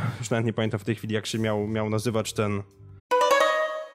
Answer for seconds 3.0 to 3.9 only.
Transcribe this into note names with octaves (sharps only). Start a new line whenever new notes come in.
B4
D5
C#5
D#5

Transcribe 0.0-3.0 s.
już nawet nie pamiętam w tej chwili, jak się miał, miał nazywać ten